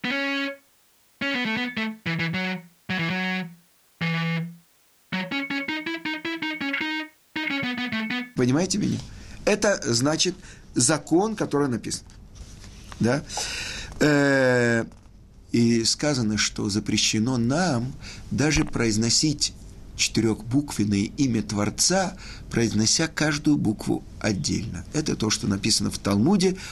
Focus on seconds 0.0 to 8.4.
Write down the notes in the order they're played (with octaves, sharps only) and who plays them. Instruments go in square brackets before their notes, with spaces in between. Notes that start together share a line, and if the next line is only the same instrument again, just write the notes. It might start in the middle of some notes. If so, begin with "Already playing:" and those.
[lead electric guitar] B3
C#4
C#4
B3
A3
B3
A3
E3
E3
F#3
F#3
E3
F#3
E3
F#3
C#4
C#4
D#4
E4
D#4
E4
D#4
C#4
D#4
D#4
C#4
B3
B3
A3
B3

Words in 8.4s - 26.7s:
понимаете меня? Это значит закон, который написан. Да? Э, и сказано, что запрещено нам даже произносить четырехбуквенное имя Творца, произнося каждую букву отдельно. Это то, что написано в Талмуде